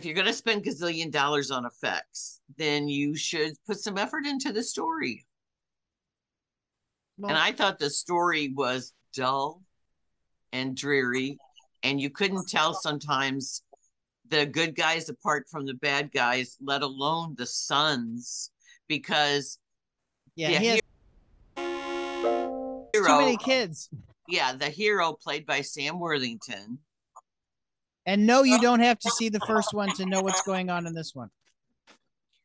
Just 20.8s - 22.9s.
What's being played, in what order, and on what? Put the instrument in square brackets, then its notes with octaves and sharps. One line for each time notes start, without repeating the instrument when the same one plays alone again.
[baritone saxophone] C#4 [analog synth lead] F4
[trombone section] C4 [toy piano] A#4 D5 F5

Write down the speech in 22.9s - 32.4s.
too many kids. yeah, the hero played by Sam Worthington. And no, you don't have to see the first one to know what's going on in this one.